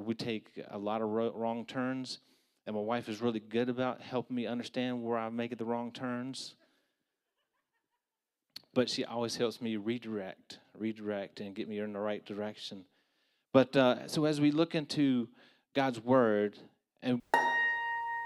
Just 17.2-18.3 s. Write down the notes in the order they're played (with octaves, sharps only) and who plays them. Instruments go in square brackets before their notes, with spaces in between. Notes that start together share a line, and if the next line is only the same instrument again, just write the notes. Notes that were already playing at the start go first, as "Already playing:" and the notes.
[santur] A#5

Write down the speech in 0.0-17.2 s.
we take a lot of ro- wrong turns, and my wife is really good about helping me understand where I make the wrong turns. But she always helps me redirect, redirect, and get me in the right direction. But uh, so as we look into God's word, and